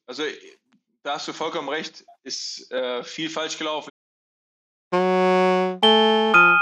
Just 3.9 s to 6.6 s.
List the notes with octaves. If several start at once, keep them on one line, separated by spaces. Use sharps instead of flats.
F#3
A3 G#5 G7
F3 D#6 F6 D#7